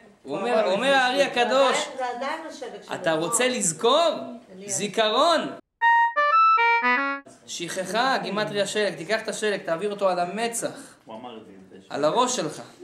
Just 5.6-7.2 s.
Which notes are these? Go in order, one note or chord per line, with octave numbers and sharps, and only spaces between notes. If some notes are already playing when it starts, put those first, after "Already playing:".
A#5
D5
E6
A#4
B3
C#4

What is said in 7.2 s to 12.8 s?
שכחה, גימטריה שלג, תיקח את השלג, תעביר אותו על המצח. על הראש שלך,